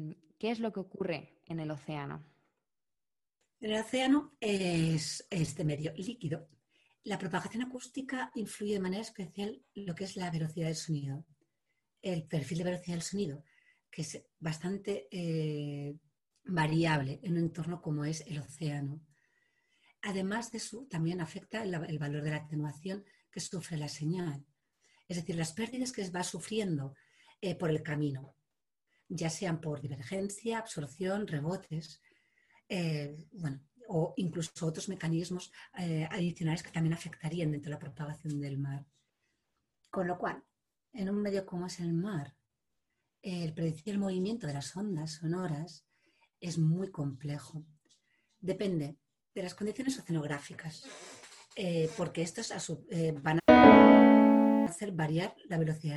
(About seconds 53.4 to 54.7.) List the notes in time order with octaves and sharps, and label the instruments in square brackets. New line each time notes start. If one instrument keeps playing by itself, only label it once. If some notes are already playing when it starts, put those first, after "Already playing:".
[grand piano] B3 D#4
A3 C#4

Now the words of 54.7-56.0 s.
a hacer variar la velocidad